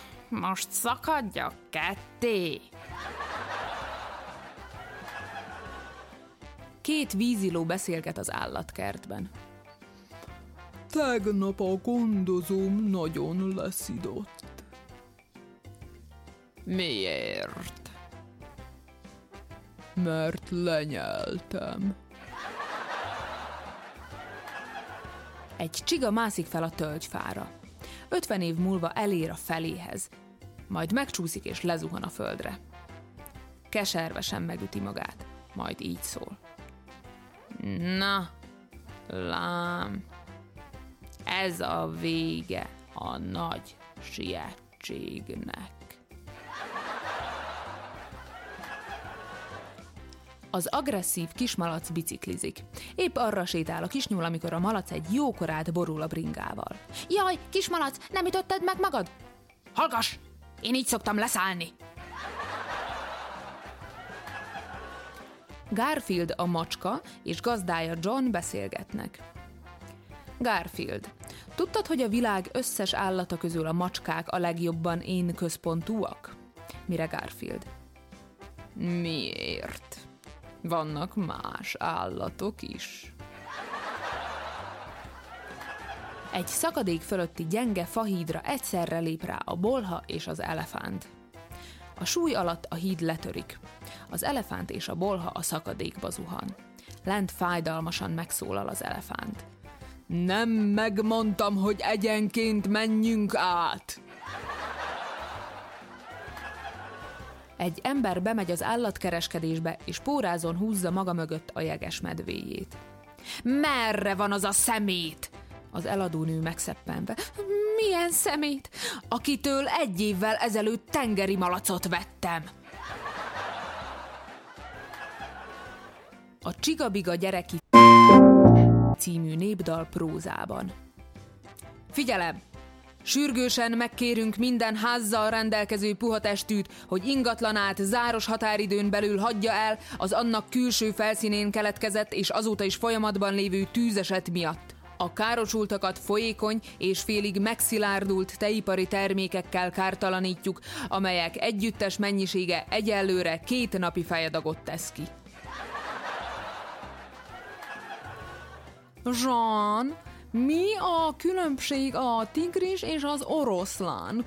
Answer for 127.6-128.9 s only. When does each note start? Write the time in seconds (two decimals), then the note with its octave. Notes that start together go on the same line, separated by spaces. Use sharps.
127.73 A#2 C6
128.09 G3 C4
128.44 A#1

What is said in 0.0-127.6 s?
most szakadjak ketté! Két víziló beszélget az állatkertben. Tegnap a gondozóm nagyon leszidott. Miért? Mert lenyeltem. Egy csiga mászik fel a tölgyfára. Ötven év múlva elér a feléhez, majd megcsúszik és lezuhan a földre. Keservesen megüti magát, majd így szól. Na, lám, ez a vége a nagy sietségnek. Az agresszív kismalac biciklizik. Épp arra sétál a kisnyúl, amikor a malac egy jókorát borul a bringával. Jaj, kismalac, nem ütötted meg magad? Hallgass! Én így szoktam leszállni! Garfield a macska és gazdája John beszélgetnek. Garfield, tudtad, hogy a világ összes állata közül a macskák a legjobban én központúak? Mire Garfield? Miért? Vannak más állatok is. Egy szakadék fölötti gyenge fahídra egyszerre lép rá a bolha és az elefánt. A súly alatt a híd letörik. Az elefánt és a bolha a szakadékba zuhan. Lent fájdalmasan megszólal az elefánt. Nem megmondtam, hogy egyenként menjünk át. Egy ember bemegy az állatkereskedésbe, és pórázon húzza maga mögött a jeges medvéjét. Merre van az a szemét? Az eladó nő megszeppenve. Milyen szemét? Akitől egy évvel ezelőtt tengeri malacot vettem. A Csigabiga gyereki